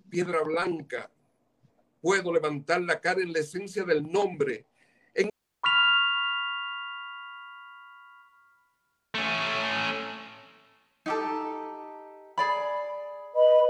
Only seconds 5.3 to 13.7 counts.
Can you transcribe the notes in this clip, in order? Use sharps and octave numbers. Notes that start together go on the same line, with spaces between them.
B5 C#6 F6 B6 F7
A3 C#4
D#4 G4 A4
G#4 D5 B5
B4 D#5 B5